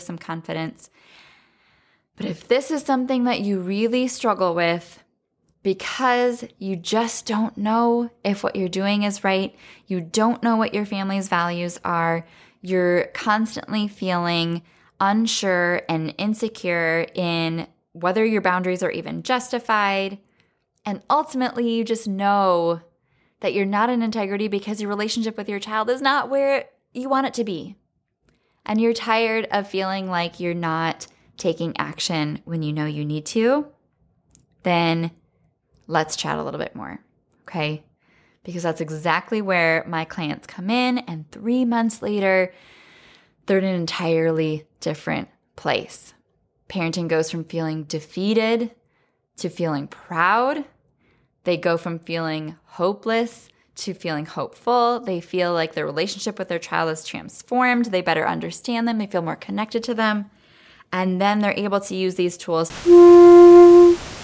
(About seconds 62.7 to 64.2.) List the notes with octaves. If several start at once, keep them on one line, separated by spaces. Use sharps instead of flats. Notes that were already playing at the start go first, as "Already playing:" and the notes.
F4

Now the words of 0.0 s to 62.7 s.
some confidence. But if this is something that you really struggle with because you just don't know if what you're doing is right, you don't know what your family's values are, you're constantly feeling unsure and insecure in whether your boundaries are even justified. And ultimately, you just know that you're not in integrity because your relationship with your child is not where you want it to be. And you're tired of feeling like you're not taking action when you know you need to, then let's chat a little bit more. Okay. Because that's exactly where my clients come in. And three months later, they're in an entirely different place. Parenting goes from feeling defeated to feeling proud. They go from feeling hopeless to feeling hopeful. They feel like their relationship with their child is transformed. They better understand them. They feel more connected to them. And then they're able to use these tools